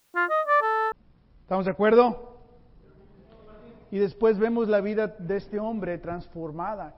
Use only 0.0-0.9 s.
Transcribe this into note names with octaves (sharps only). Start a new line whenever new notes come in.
F4
D#5
D5
A4